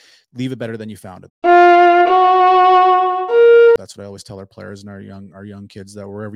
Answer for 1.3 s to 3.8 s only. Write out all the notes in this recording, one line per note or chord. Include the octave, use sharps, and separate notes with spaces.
F4
F#4
A#4